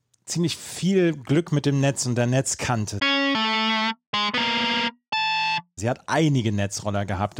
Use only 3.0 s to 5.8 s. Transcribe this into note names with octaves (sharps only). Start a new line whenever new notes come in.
C#4
A3
G#3
A#3 B3
E3 A5